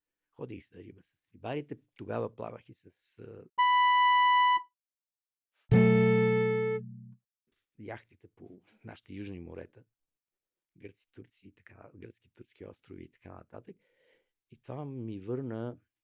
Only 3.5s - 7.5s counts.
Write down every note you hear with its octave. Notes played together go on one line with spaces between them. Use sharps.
B5
B2 F#3 A3 A4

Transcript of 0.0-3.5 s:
Ходих за риба с рибарите. Тогава плавах и с